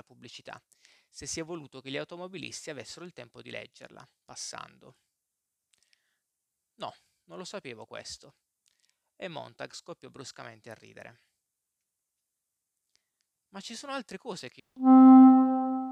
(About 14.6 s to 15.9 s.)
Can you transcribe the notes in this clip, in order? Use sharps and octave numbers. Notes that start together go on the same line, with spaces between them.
C4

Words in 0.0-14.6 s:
pubblicità, se si è voluto che gli automobilisti avessero il tempo di leggerla, passando. No, non lo sapevo questo. E Montag scoppiò bruscamente a ridere. Ma ci sono altre cose che